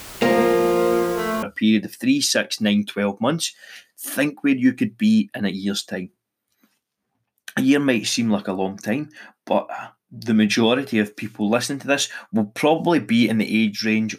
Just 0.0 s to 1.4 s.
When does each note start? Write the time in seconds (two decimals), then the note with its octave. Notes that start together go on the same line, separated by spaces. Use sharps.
0.22 F3 A#3
1.16 A3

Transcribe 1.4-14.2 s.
a period of three, six, nine, 12 months, think where you could be in a year's time. A year might seem like a long time, but the majority of people listening to this will probably be in the age range